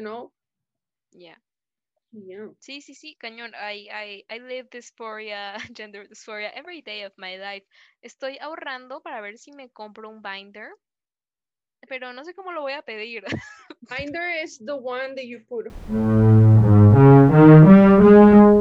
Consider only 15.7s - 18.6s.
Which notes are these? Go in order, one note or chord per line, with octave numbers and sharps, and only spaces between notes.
A2
G#2
C#3
D#3
G3
G#3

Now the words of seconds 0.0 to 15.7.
know? Yeah. Yeah. Sí, sí, sí, cañón. I, I, I live dysphoria, gender dysphoria every day of my life. Estoy ahorrando para ver si me compro un binder, pero no sé cómo lo voy a pedir. Binder is the one that you put